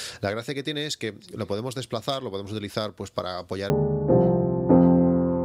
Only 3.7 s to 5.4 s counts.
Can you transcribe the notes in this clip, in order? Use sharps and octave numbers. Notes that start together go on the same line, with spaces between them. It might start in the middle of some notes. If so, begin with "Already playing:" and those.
Already playing: D#2 D3 G#3 D4
C2 C3 F3 C4
F2 C3 F3 C4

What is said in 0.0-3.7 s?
La gracia que tiene es que lo podemos desplazar, lo podemos utilizar pues para apoyar